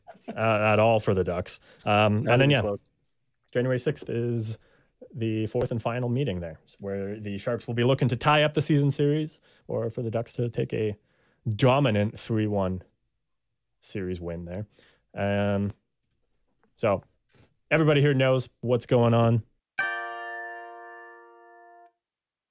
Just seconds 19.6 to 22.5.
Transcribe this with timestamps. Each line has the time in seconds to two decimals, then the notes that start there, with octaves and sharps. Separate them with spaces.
19.79 F4 A#4 D5 G5